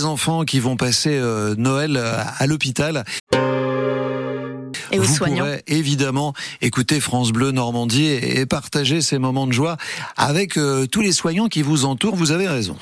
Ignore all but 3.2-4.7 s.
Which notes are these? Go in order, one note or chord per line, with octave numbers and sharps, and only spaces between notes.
C3 G#4 A#4 C5 D5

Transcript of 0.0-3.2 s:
enfants qui vont passer euh, Noël euh, à l'hôpital.